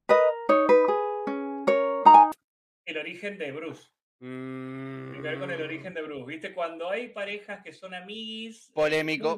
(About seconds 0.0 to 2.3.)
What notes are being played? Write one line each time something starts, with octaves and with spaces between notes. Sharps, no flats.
A#4 B4 D#5
D#4 C#5
B4
G#4
C#4
A#4 C#5
D#4 A#5
G#5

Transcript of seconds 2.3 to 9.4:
el origen de Bruce. Mm. Tiene que ver con el origen de Bruce. ¿Viste? Cuando hay parejas que son amiguis, Polémico.